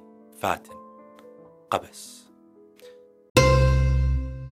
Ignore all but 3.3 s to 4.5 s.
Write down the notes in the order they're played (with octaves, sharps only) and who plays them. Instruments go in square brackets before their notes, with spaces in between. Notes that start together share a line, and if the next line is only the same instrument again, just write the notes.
[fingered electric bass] C2 C3 [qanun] C5